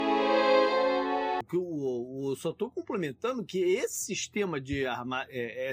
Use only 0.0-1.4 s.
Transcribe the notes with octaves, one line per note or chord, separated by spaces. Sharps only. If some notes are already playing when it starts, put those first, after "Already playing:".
Already playing: A3 C#4 E4 G#4
C5
C#4 F#4 A4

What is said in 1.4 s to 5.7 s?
O que o, o, só tô com complementando que esse sistema de arma é, é,